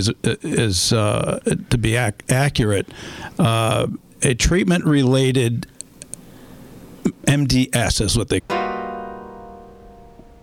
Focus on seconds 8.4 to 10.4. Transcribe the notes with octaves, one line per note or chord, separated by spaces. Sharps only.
G3 A#3 D#4 F4 F#4 B4